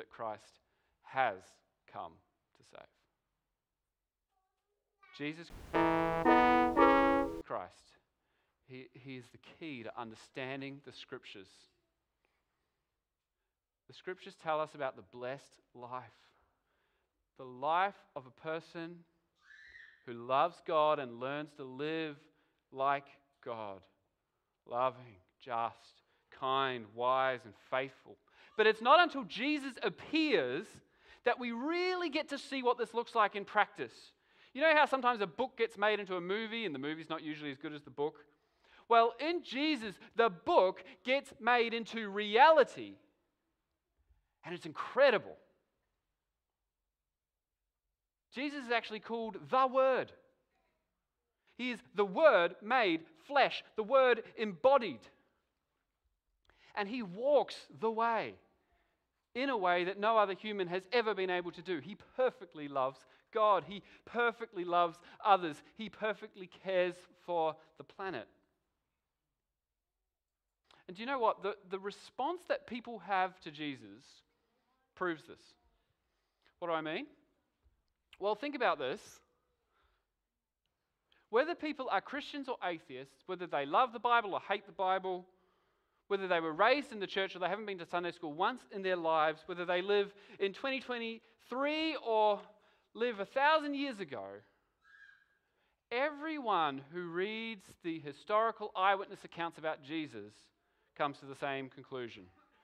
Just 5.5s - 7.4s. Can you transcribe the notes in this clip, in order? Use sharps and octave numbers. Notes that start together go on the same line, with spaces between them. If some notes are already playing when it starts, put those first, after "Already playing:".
E3 E4 A4 D#5
B3 E4 A4 D#5
C#4 E4 G#4 B4